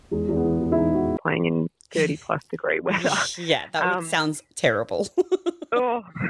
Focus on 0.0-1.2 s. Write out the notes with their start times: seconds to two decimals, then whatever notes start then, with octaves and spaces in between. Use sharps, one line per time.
0.11 E2 G#3
0.29 E2
0.36 B3
0.44 E3
0.61 E2
0.72 E4
0.78 E3 D#4
0.94 E3 F#4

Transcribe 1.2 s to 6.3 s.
playing in 30 plus degree weather. yeah, that Um, sounds terrible. oh,